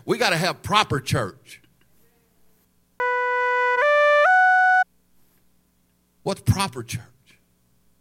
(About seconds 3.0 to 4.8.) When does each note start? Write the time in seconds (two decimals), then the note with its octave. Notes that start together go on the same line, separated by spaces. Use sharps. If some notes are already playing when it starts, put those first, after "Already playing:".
Already playing: B4
3.77 B4
3.82 D5
4.26 F#5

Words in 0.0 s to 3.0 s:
We got to have proper church.